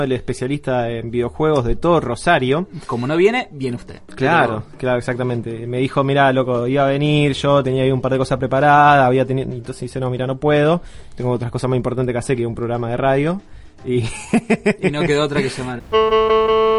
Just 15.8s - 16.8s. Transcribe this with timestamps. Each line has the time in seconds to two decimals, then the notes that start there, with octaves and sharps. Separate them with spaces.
15.93 A3
16.11 A3
16.29 A3
16.48 A3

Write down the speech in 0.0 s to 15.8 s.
el especialista en videojuegos de todo Rosario? Como no viene, viene usted. Claro, claro, exactamente. Me dijo, mira, loco, iba a venir, yo tenía ahí un par de cosas preparadas, había tenido, entonces dice, no, mira, no puedo, tengo otras cosas más importantes que hacer que un programa de radio. Y, Y no quedó otra que llamar.